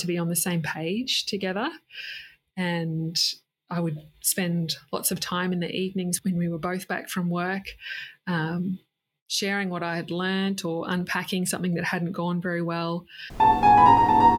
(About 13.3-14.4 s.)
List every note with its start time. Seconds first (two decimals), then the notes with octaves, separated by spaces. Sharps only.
13.40 A5
13.63 G#5
13.77 B5
13.86 A#5
13.97 A#5
14.09 A5
14.20 A#5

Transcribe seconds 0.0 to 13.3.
to be on the same page together. And I would spend lots of time in the evenings when we were both back from work. Um, sharing what I had learned or unpacking something that hadn't gone very well